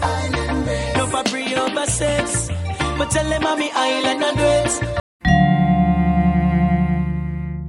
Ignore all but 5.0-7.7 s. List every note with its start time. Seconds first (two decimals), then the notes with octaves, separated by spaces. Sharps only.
5.25 D2 D3 F3 F#3 F5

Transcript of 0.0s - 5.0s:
Island. No for pre over sex. But tell them I'm island address.